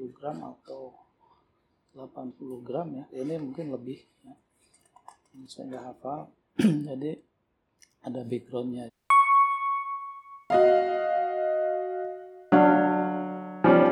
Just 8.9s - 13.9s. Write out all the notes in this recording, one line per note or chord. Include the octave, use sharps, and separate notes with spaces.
C#6
F#4 D#5 F5
F#3 D4 F5
F3 G3 C#4